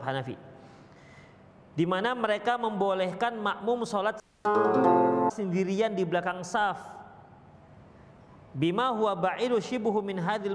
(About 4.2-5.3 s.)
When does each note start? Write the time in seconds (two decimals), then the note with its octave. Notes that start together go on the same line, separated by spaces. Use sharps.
4.45 G#3
4.55 A2
4.64 F#3
4.74 C3
4.84 F3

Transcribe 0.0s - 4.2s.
Hanafi. Di mana mereka membolehkan makmum sholat